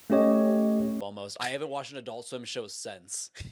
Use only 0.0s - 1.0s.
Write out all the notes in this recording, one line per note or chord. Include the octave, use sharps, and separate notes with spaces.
A3 C#4 G4 C#5 D#5